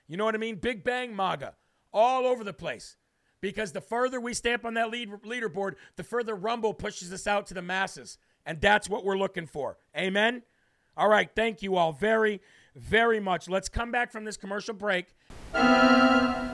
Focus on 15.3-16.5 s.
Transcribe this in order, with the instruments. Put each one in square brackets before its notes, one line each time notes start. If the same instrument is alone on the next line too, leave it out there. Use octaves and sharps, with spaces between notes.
[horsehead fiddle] B3 [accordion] C4 E5 F6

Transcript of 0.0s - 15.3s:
You know what I mean? Big Bang MAGA. All over the place. Because the further we stamp on that lead, leaderboard, the further Rumble pushes us out to the masses. And that's what we're looking for. Amen? All right. Thank you all very, very much. Let's come back from this commercial break